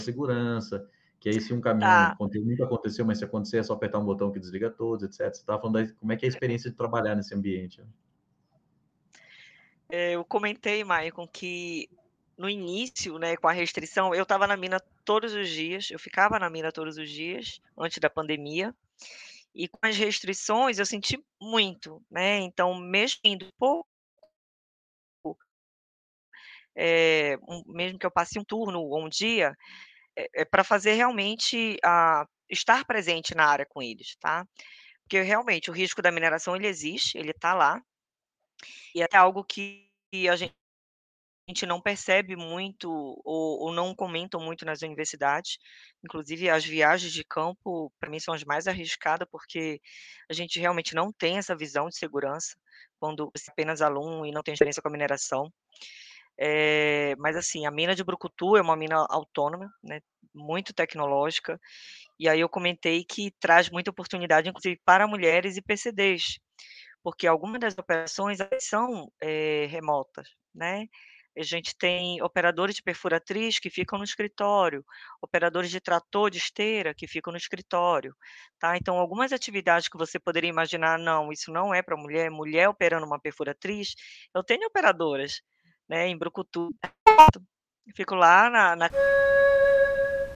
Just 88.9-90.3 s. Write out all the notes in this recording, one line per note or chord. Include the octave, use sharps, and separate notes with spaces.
C#5